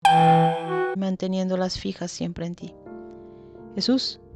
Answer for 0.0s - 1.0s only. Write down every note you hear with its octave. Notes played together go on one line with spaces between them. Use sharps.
E3 G5
F#4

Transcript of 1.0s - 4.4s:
manteniéndolas fijas siempre en ti. Jesús,